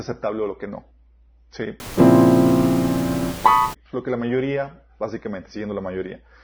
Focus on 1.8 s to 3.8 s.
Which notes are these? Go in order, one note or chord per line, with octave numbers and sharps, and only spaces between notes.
A#2 C#3 F3 C4 E4
A5 B5 C#6 D#6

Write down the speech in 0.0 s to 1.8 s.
aceptable o lo que no. Sí,